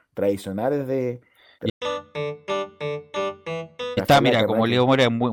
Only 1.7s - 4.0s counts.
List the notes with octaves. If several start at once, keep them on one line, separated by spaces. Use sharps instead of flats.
B3 D4
D3
G3 D4
D3
G3 D4
E3
B3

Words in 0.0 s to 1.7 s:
tradicionales de... y